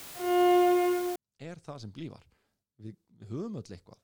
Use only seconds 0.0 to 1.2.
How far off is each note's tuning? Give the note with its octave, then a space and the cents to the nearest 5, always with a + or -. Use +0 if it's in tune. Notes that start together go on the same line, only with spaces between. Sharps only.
F4 +35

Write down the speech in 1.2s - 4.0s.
er það sem blífar. Við, við höfum öll eitthvað.